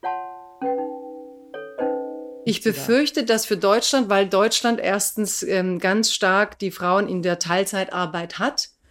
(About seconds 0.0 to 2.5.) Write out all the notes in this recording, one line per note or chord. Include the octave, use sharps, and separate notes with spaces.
F4 C#5 F#5 A5 C6
C#4 B4 G5
D#4
A4 C#5
C#4 D#4 B4 C5 D#5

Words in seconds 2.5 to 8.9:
Ich befürchte das für Deutschland, weil Deutschland erstens ähm, ganz stark die Frauen in der Teilzeitarbeit hat.